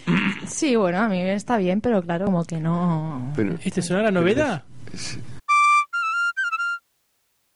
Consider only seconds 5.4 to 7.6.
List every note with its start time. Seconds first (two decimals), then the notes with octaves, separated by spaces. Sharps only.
5.49 D6
5.93 F6
6.03 E6
6.13 F6
6.37 G6
6.44 F6
6.51 E6
6.58 F6